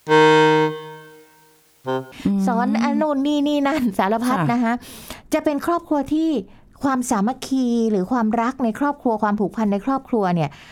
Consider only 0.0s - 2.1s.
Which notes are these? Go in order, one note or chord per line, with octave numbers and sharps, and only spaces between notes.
D#3
C3